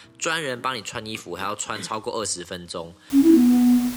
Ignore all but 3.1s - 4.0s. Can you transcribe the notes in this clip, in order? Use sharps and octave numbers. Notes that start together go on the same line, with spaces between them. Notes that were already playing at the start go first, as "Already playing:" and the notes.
C#4
E4
B3